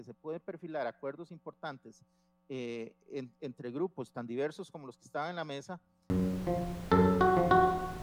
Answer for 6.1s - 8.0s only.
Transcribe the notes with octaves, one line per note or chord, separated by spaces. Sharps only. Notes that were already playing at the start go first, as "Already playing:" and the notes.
Already playing: F#2
F3
F#2 A4
F#4
F3
F#4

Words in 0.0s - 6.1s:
se pueden perfilar acuerdos importantes eh, entre grupos tan diversos como los que estaban en la mesa,